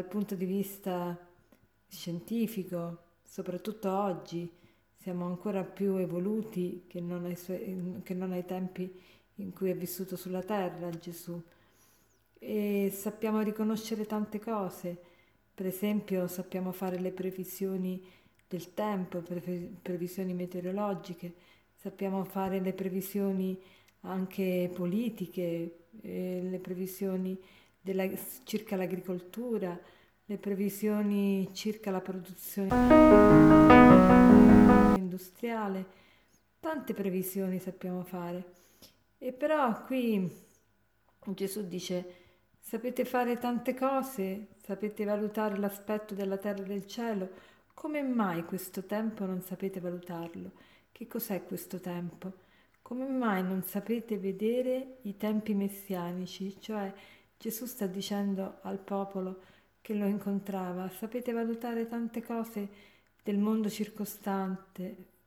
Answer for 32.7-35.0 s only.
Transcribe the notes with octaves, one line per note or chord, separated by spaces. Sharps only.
B3
D#4
G#3
D#3
D#4
B3
F#3
B3
G#2
G#2
B3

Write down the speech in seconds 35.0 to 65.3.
industriale, Tante previsioni sappiamo fare. E però qui Gesù dice, sapete fare tante cose, sapete valutare l'aspetto della terra e del cielo, come mai questo tempo non sapete valutarlo? Che cos'è questo tempo? Come mai non sapete vedere i tempi messianici? Cioè Gesù sta dicendo al popolo che lo incontrava, sapete valutare tante cose del mondo circostante,